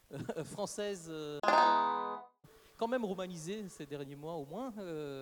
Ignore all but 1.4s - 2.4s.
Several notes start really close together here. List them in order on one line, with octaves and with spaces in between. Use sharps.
G#3 D4 D#4 B3 E3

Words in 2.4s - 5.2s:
quand même romanisée ces derniers mois au moins.